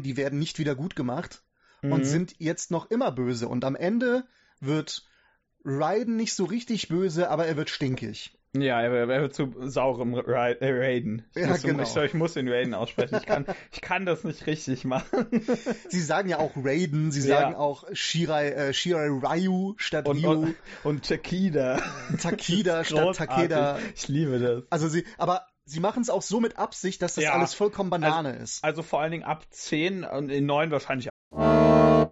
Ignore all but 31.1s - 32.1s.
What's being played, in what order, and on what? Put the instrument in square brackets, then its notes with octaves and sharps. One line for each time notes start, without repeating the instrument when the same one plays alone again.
[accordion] D#2 D#3 A3